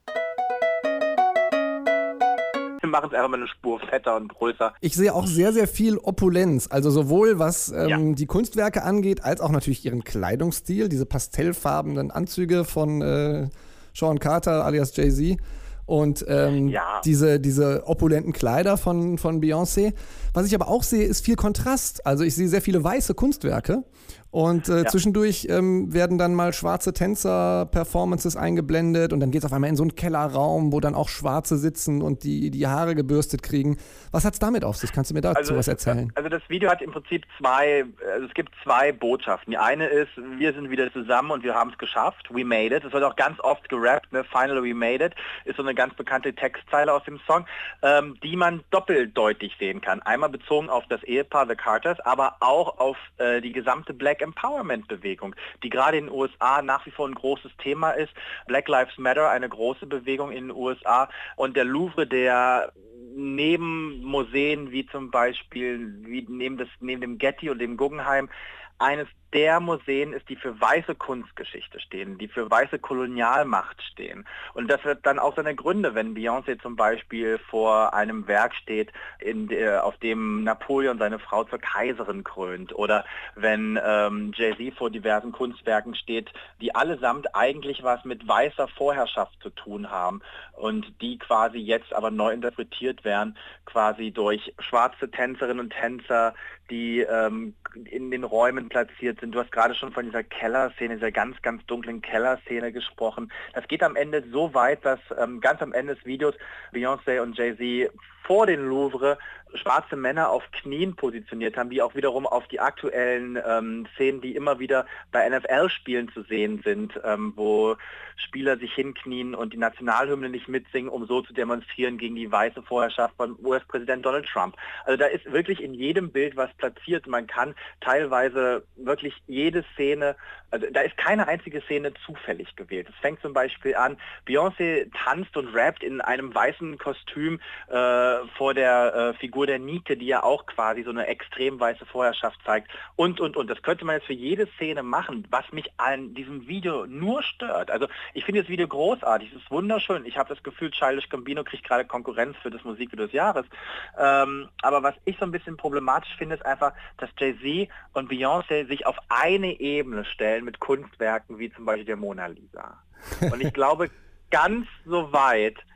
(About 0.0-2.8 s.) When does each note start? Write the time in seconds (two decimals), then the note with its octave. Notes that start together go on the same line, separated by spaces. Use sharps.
0.08 D#5
0.15 B4 E5
0.38 F#5
0.50 B4
0.62 E5
0.83 C#4 D#5
1.01 D#5
1.17 F#4 F#5
1.36 E5
1.52 C#4 D#5
1.86 B4 E5
2.20 B4 F#5
2.38 E5
2.54 C#4 C#5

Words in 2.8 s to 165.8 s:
wir machen es einfach mal eine Spur fetter und größer. Ich sehe auch sehr, sehr viel Opulenz. Also sowohl was ähm, ja. die Kunstwerke angeht, als auch natürlich ihren Kleidungsstil, diese pastellfarbenen Anzüge von äh, Sean Carter alias Jay-Z und ähm, ja. diese, diese opulenten Kleider von, von Beyoncé. Was ich aber auch sehe, ist viel Kontrast. Also ich sehe sehr viele weiße Kunstwerke und äh, ja. zwischendurch ähm, werden dann mal schwarze Tänzer-Performances eingeblendet und dann geht es auf einmal in so einen Kellerraum, wo dann auch Schwarze sitzen und die, die Haare gebürstet kriegen. Was hat es damit auf sich? Kannst du mir dazu also, was erzählen? Also das Video hat im Prinzip zwei, also es gibt zwei Botschaften. Die eine ist, wir sind wieder zusammen und wir haben es geschafft. We made it. Das wird auch ganz oft gerappt, ne? Finally we made it. Ist so eine ganz bekannte Textzeile aus dem Song, ähm, die man doppeldeutig sehen kann. Einmal bezogen auf das Ehepaar The Carters, aber auch auf äh, die gesamte Black Empowerment-Bewegung, die gerade in den USA nach wie vor ein großes Thema ist. Black Lives Matter, eine große Bewegung in den USA und der Louvre, der neben Museen wie zum Beispiel wie neben, das, neben dem Getty und dem Guggenheim eines der Museen ist, die für weiße Kunstgeschichte stehen, die für weiße Kolonialmacht stehen. Und das hat dann auch seine Gründe, wenn Beyoncé zum Beispiel vor einem Werk steht, der, auf dem Napoleon seine Frau zur Kaiserin krönt oder wenn ähm, Jay-Z vor diversen Kunstwerken steht, die allesamt eigentlich was mit weißer Vorherrschaft zu tun haben und die quasi jetzt aber neu interpretiert werden, quasi durch schwarze Tänzerinnen und Tänzer, die ähm, in den Räumen platziert sind. Du hast gerade schon von dieser Kellerszene, dieser ganz, ganz dunklen Kellerszene gesprochen. Das geht am Ende so weit, dass ähm, ganz am Ende des Videos Beyoncé und Jay-Z vor den Louvre schwarze Männer auf Knien positioniert haben, die auch wiederum auf die aktuellen ähm, Szenen, die immer wieder bei NFL-Spielen zu sehen sind, ähm, wo Spieler sich hinknien und die Nationalhymne nicht mitsingen, um so zu demonstrieren gegen die weiße Vorherrschaft von US-Präsident Donald Trump. Also da ist wirklich in jedem Bild was platziert. Man kann teilweise wirklich jede Szene, also da ist keine einzige Szene zufällig gewählt. Es fängt zum Beispiel an, Beyoncé tanzt und rappt in einem weißen Kostüm äh, vor der äh, Figur der Nike, die ja auch quasi so eine extrem weiße Vorherrschaft zeigt und, und, und. Das könnte man jetzt für jede Szene machen, was mich an diesem Video nur stört. Also ich finde das Video großartig, es ist wunderschön. Ich habe das Gefühl, Childish Gambino kriegt gerade Konkurrenz für das Musikvideo des Jahres. Ähm, aber was ich so ein bisschen problematisch finde, ist einfach, dass Jay-Z und Beyoncé sich auf eine Ebene stellen mit Kunstwerken wie zum Beispiel der Mona Lisa. Und ich glaube, ganz so weit